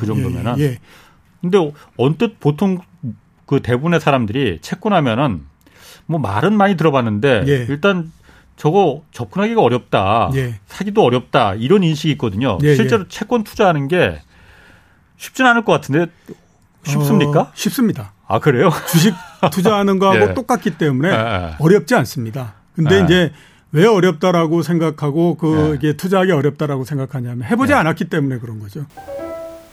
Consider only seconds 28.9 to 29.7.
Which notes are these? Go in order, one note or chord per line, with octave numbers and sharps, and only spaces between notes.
G5
C#5
E4